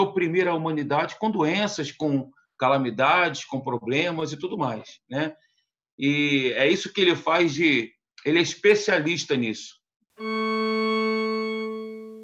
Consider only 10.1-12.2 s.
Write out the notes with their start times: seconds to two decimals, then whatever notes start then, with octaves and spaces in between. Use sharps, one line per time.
10.20 A3 C#6